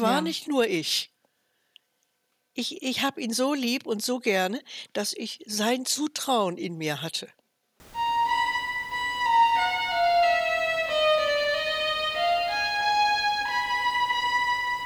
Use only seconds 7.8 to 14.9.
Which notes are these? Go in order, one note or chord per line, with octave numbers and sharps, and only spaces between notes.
A#5
B5
B5
A#5
F#5
F5
E5
D#5
D5
D#5
F5
G#5
G#5
B5
B5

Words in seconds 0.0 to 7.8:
war ja. nicht nur ich. Ich, ich habe ihn so lieb und so gerne, dass ich sein Zutrauen in mir hatte.